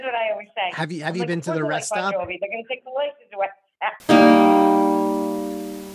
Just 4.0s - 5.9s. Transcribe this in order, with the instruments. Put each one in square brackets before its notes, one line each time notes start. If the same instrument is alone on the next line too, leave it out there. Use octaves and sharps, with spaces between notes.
[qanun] G3 A#3 D#4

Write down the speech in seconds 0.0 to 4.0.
what I always say. have you have I'm you like, been to the rest like Bon stop? Jovi. They're going to take the license away.